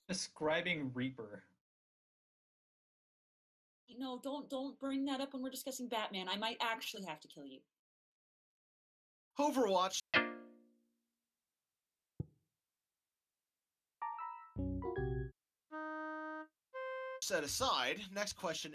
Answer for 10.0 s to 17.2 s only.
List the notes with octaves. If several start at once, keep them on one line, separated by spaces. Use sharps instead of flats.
A#3 D4 F4 C5 D#5 E5
A5 A#5 D6
A#5 B5 E6
B1 F#2 F#3 C#4
F4 F#4 A#4 B5
A#1 C3 F#4 G4 G#6
D#4
C5